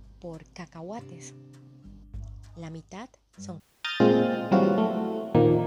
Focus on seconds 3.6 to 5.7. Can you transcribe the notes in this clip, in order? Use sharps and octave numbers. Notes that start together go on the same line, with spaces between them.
A#5 D#6 F6 G6 A6
A#2 G#3 C4 F4
E3 F#3 G3 C4 F4 F#4
A3
A#2 D#3 F3 A#3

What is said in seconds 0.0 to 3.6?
por cacahuates. La mitad son